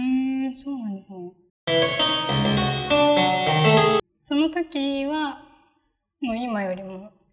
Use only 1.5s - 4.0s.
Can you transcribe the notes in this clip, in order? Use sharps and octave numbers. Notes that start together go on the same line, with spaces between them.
E3
C#5
D#4
C#2
C#2
F#4
D4
F#3
D#3
A3
G#4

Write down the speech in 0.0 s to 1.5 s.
うーん、そうなんですね。